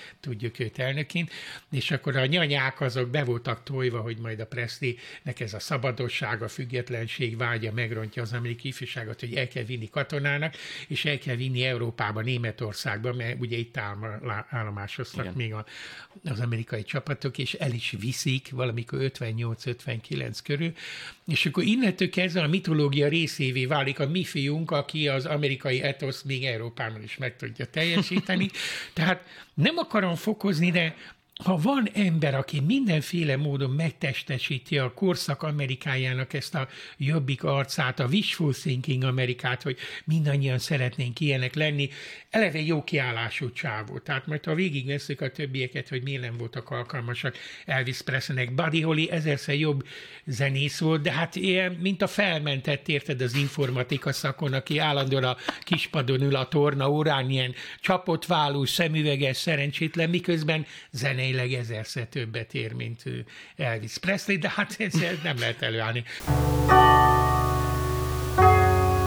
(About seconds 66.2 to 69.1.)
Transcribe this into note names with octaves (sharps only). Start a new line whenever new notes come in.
D2 B2
F#4 D5 D#5 A5
F#2 F#4 G#4